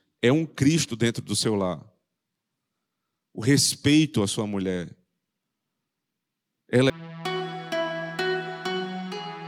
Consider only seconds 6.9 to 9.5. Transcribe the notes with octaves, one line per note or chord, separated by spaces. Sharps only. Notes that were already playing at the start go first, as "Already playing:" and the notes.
Already playing: E3
F#4
E4
F#4
F#3 F#4
E3 G#4